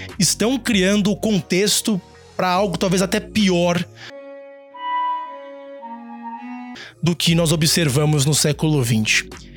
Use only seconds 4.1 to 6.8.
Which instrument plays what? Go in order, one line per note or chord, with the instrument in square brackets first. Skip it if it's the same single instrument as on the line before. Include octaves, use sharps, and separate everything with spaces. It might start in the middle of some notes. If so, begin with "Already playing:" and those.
Already playing: [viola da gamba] C#4
[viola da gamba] D#4 [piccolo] B5
[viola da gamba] C#4
[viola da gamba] A#3 [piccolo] A#5
[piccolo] G#5
G#5
A#5
[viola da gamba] B3 [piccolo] G#5